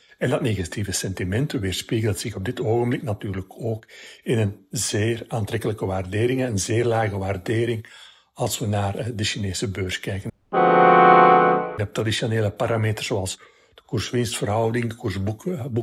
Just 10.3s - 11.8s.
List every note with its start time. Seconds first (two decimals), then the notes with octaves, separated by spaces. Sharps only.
10.54 D3 F3 G#3 B3 C4 F#4